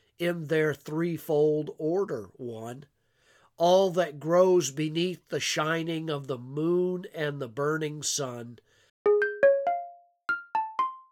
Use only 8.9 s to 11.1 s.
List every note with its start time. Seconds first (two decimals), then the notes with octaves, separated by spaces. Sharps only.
9.06 G#4
9.22 G6
9.43 C#5
9.67 F5
10.29 F6
10.55 A5
10.79 C6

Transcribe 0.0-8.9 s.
in their threefold order, one. All that grows beneath the shining of the moon and the burning sun,